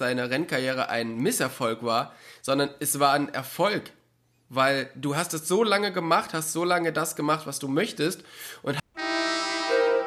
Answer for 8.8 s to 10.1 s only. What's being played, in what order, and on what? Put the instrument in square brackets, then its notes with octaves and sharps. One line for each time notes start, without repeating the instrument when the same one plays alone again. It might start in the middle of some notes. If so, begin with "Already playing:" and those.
[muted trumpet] D#4 [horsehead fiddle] E4 G4
[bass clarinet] A#4 [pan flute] C5